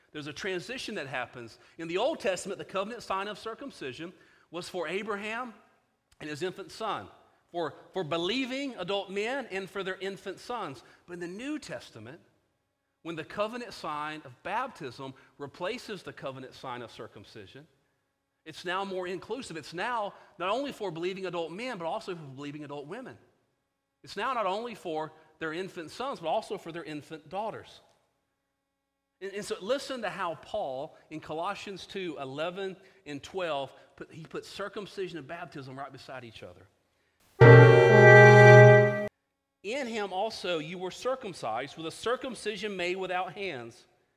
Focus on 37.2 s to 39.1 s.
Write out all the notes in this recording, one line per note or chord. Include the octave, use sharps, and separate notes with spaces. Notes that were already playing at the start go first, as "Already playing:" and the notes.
B2 C#4 G4 A4 A#4
G#3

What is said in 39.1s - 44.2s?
In him also you were circumcised with a circumcision made without hands,